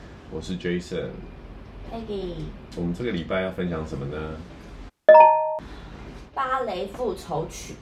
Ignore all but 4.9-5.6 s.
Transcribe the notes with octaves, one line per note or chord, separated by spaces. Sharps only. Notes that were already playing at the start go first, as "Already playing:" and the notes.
D#5
A#5
A5